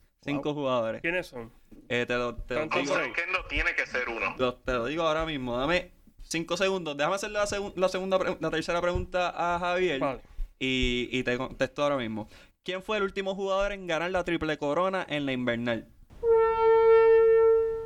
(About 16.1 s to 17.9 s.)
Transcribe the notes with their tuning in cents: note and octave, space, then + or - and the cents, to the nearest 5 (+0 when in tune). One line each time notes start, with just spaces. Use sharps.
A4 +40